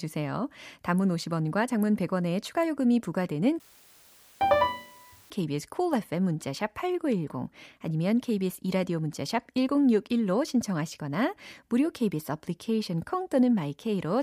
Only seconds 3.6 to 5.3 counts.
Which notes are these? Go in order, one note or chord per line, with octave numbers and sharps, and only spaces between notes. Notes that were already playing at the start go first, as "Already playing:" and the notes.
G5
D5
B5